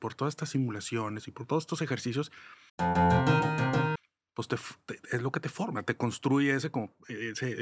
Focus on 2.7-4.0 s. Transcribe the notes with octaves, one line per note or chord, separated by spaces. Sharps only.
F2
F2
C3
D#3
D#3
C3
D#3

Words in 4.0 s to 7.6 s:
pues te, es lo que te forma, te construye ese, ese,